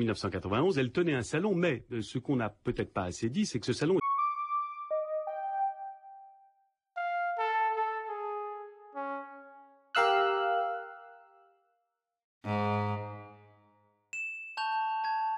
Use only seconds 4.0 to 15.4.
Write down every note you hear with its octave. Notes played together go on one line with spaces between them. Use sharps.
C#6
D6
D#5
G5
F5
A4
A4
G#4
C#4
G4 A#4 F5 E6 F#6
G#2
E7
A5 C#6 G6 F7
A5 G#6